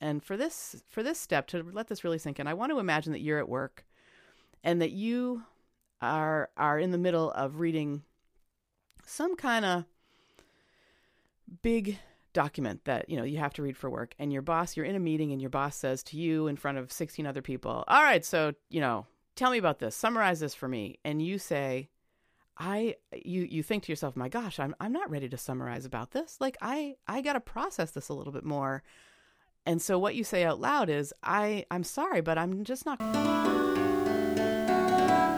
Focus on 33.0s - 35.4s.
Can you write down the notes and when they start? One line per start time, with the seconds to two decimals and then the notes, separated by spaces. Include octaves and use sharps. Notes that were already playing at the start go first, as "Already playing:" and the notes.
Already playing: A3
33.14 D4
33.25 E4
33.45 G2 F#4
33.75 G2
34.06 A3
34.37 A3
34.68 F#2 F#4
34.88 F#4
34.98 D3
35.08 E4